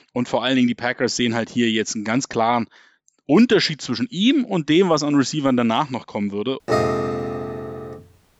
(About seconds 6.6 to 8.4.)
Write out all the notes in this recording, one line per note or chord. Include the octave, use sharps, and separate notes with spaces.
A#1 F2 G#2 C3 D#5 F5